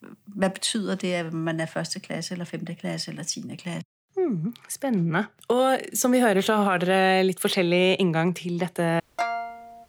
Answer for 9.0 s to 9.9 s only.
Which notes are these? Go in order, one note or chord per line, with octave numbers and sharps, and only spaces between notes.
A#3 F5